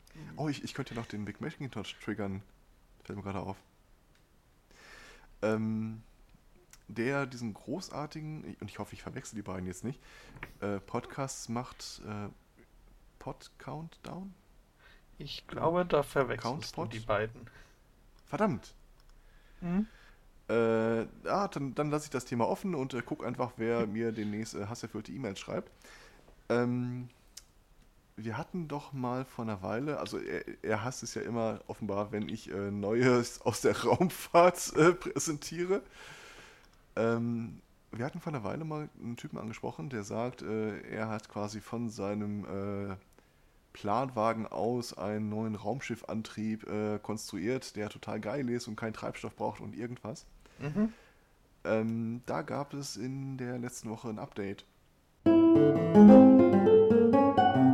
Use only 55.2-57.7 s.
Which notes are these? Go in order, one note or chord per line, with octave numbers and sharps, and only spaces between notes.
E4
D3
E3
G#3
C4
F4
G3
A4
A#3
C#4
F#5
C3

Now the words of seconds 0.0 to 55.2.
Oh, ich, ich könnte noch den Big Macintosh triggern. Fällt mir gerade auf. Ähm, der diesen großartigen, und ich hoffe, ich verwechsel die beiden jetzt nicht, äh, Podcasts macht äh, Pod Countdown? Ich glaube, da verwechselst du die beiden. Verdammt. Hm? Äh, ja, dann, dann lasse ich das Thema offen und äh, guck einfach, wer mir demnächst äh, hasserfüllte E-Mails schreibt. Ähm, wir hatten doch mal vor einer Weile, also er, er hasst es ja immer offenbar, wenn ich äh, Neues aus der Raumfahrt äh, präsentiere. Ähm, wir hatten vor einer Weile mal einen Typen angesprochen, der sagt, äh, er hat quasi von seinem äh, Planwagen aus einen neuen Raumschiffantrieb äh, konstruiert, der total geil ist und keinen Treibstoff braucht und irgendwas. Mhm. Ähm, da gab es in der letzten Woche ein Update.